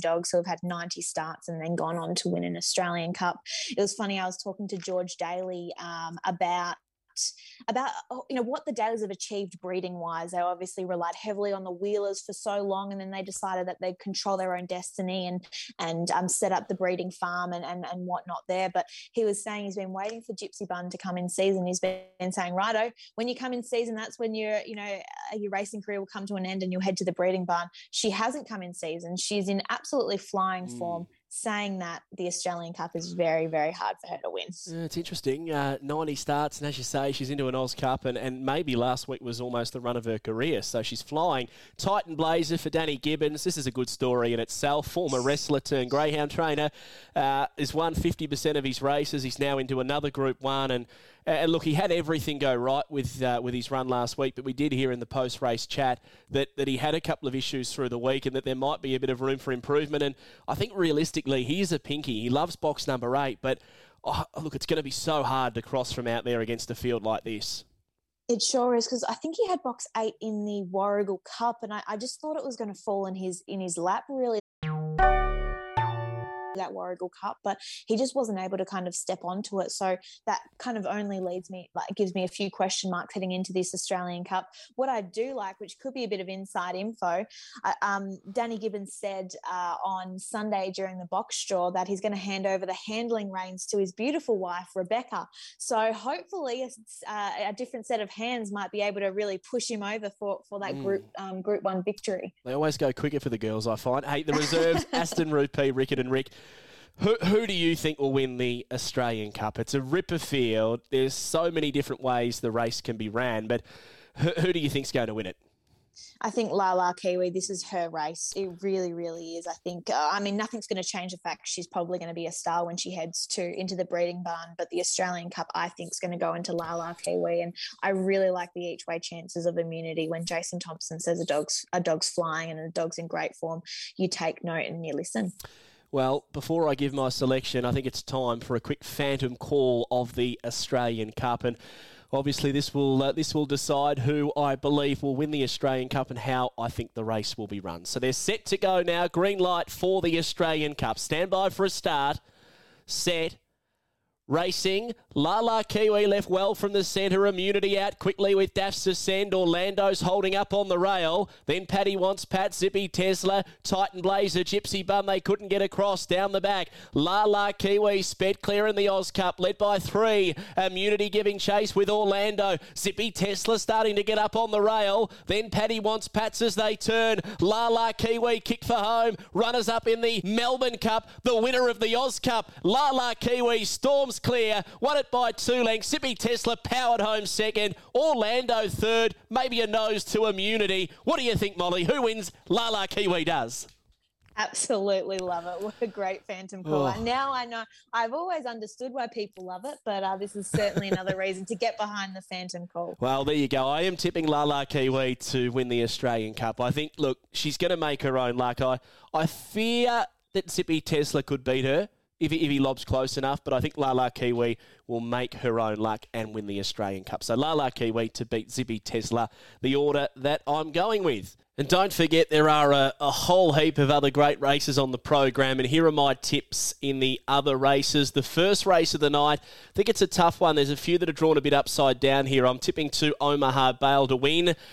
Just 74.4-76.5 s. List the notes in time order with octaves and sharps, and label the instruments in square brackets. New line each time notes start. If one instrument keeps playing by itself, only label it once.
[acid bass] D#3
[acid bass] D1 [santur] F#4 D5
[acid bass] A#2 [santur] A5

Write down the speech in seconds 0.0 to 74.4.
dogs who have had 90 starts and then gone on to win an Australian Cup. It was funny, I was talking to George Daly um, about about oh, you know what the Dalys have achieved breeding wise. They obviously relied heavily on the wheelers for so long, and then they decided that they'd control their own destiny and and um, set up the breeding farm and, and and whatnot there. But he was saying he's been waiting for Gypsy Bun to come in season. He's been saying, righto, when you come in season, that's when your you know uh, your racing career will come to an end and you'll head to the breeding barn. She hasn't come in season. She's in absolutely flying mm. form saying that the Australian Cup is very, very hard for her to win. Yeah, it's interesting. Uh, 90 starts, and as you say, she's into an Oz Cup, and, and maybe last week was almost the run of her career. So she's flying. Titan Blazer for Danny Gibbons. This is a good story in itself. Former wrestler turned greyhound trainer. Uh, has won 50% of his races. He's now into another Group 1. And, and look, he had everything go right with uh, with his run last week, but we did hear in the post race chat that, that he had a couple of issues through the week and that there might be a bit of room for improvement. And I think realistically, realistically, he's a pinky. He loves box number eight, but oh, look, it's going to be so hard to cross from out there against a field like this. It sure is because I think he had box eight in the Warragul Cup, and I, I just thought it was going to fall in his in his lap, really,